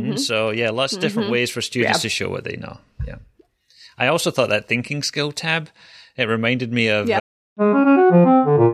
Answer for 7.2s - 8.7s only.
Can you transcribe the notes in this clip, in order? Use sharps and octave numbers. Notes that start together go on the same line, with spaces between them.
G#3
C#4
C#4
F#4
F3
C4
D3
A#2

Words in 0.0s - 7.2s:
Mm-hmm. So yeah, lots of different ways for students to show what they know. Yeah, I also thought that thinking skill tab. It reminded me of Yeah.